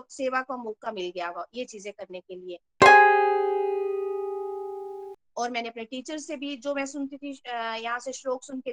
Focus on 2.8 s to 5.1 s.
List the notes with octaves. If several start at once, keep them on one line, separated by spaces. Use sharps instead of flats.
G4 G#4 C5 G#5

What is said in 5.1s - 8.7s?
और मैंने अपने टीचर से भी जो मैं सुनती थी यहाँ से श्लोक सुन के